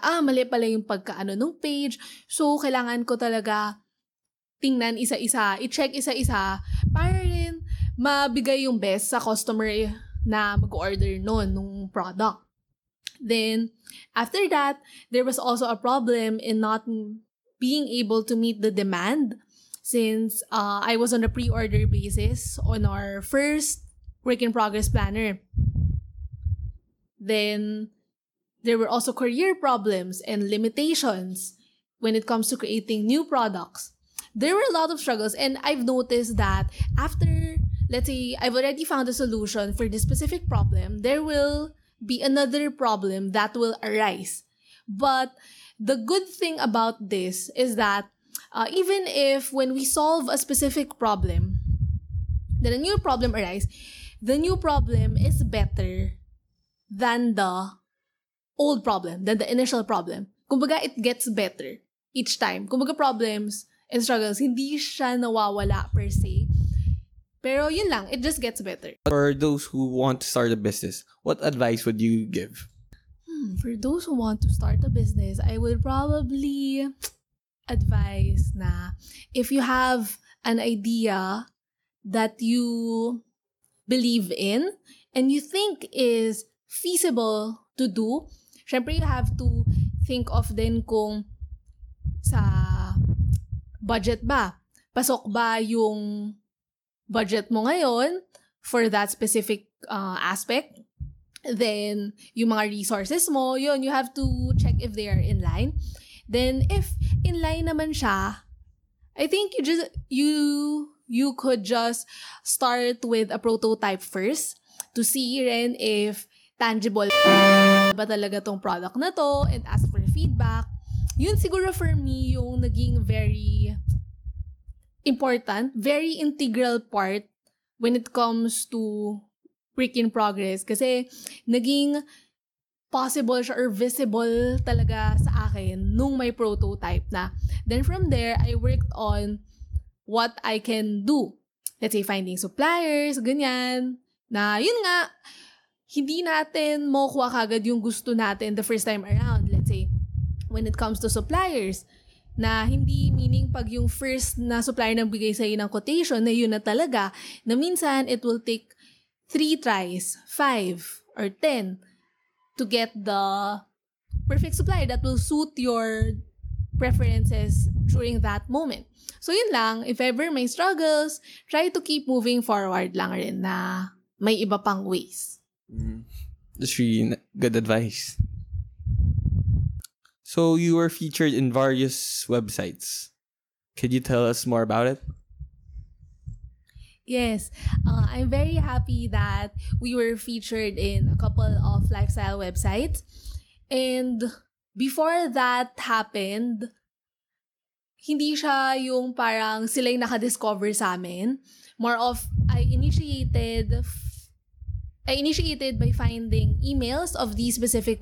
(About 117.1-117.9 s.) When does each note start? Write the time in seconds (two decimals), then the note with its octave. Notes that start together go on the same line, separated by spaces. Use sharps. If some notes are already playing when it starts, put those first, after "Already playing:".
Already playing: D5
117.24 G3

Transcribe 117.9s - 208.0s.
ba talaga tong product na to and ask for feedback. Yun siguro for me yung naging very important, very integral part when it comes to work in progress. Kasi naging possible siya or visible talaga sa akin nung may prototype na. Then from there, I worked on what I can do. Let's say, finding suppliers, ganyan. Na, yun nga, hindi natin makukuha kagad yung gusto natin the first time around. Let's say, when it comes to suppliers, na hindi meaning pag yung first na supplier nang bigay sa'yo ng quotation na yun na talaga, na minsan it will take three tries, five, or ten to get the perfect supplier that will suit your preferences during that moment. So yun lang, if ever may struggles, try to keep moving forward lang rin na may iba pang ways. Mm. That's really good advice. So you were featured in various websites. Could you tell us more about it? Yes, uh, I'm very happy that we were featured in a couple of lifestyle websites. And before that happened, hindi siya yung parang sila yung nakadiscover sa amin. More of, I initiated, I initiated by finding emails of these specific